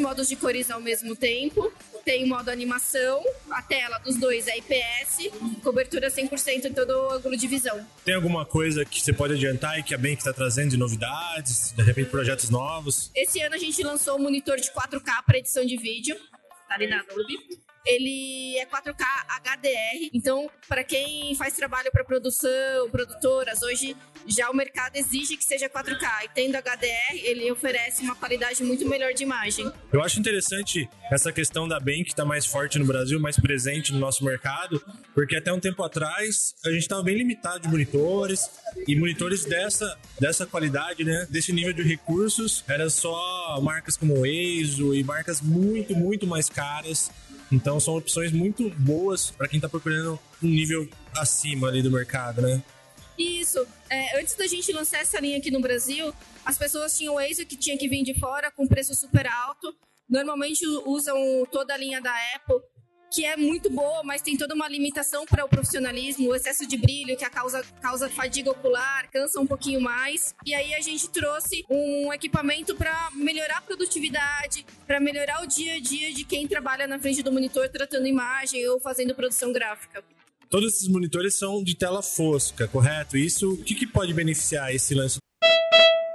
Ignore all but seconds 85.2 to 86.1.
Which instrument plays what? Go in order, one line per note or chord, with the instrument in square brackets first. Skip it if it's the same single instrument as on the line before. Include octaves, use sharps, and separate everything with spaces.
[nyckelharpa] E5
E5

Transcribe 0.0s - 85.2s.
modos de cores ao mesmo tempo. Tem o modo animação, a tela dos dois é IPS, cobertura 100% em todo o ângulo de visão. Tem alguma coisa que você pode adiantar e que a Bank está trazendo de novidades, de repente projetos novos? Esse ano a gente lançou um monitor de 4K para edição de vídeo, tá ali na Adobe ele é 4K HDR. Então, para quem faz trabalho para produção, produtoras, hoje já o mercado exige que seja 4K. E tendo HDR, ele oferece uma qualidade muito melhor de imagem. Eu acho interessante essa questão da Bank estar tá mais forte no Brasil, mais presente no nosso mercado, porque até um tempo atrás a gente estava bem limitado de monitores e monitores dessa, dessa qualidade, né, desse nível de recursos, era só marcas como o EIZO e marcas muito, muito mais caras então são opções muito boas para quem está procurando um nível acima ali do mercado, né? Isso. É, antes da gente lançar essa linha aqui no Brasil, as pessoas tinham o ASIC que tinha que vir de fora com preço super alto. Normalmente usam toda a linha da Apple que é muito boa, mas tem toda uma limitação para o profissionalismo, o excesso de brilho que a causa, causa fadiga ocular, cansa um pouquinho mais. E aí a gente trouxe um equipamento para melhorar a produtividade, para melhorar o dia a dia de quem trabalha na frente do monitor tratando imagem ou fazendo produção gráfica. Todos esses monitores são de tela fosca, correto? Isso, o que, que pode beneficiar esse lance